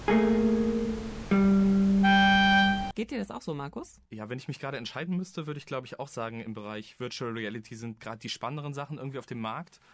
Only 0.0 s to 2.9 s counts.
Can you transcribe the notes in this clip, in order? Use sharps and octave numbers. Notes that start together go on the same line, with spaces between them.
A3 A#3 G#4
G3
G5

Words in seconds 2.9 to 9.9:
Geht dir das auch so, Markus? Ja, wenn ich mich gerade entscheiden müsste, würde ich glaube ich auch sagen, im Bereich Virtual Reality sind gerade die spannenderen Sachen irgendwie auf dem Markt.